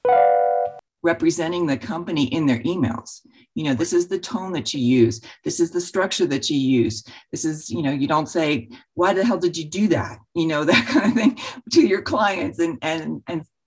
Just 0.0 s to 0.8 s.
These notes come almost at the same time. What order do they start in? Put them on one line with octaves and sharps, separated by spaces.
B4 F#5 F5 D5